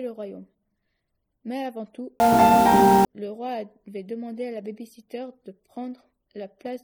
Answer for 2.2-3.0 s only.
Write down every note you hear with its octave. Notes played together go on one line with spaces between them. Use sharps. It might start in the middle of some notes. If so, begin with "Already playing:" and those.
Already playing: A#3 F5 A5
C2
F5 A5
C3
G5 A#5
G3